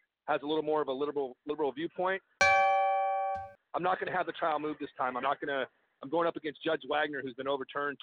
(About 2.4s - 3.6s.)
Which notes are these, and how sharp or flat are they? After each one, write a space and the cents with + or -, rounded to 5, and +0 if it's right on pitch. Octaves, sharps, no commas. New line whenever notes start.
C#5 +45 G5 -15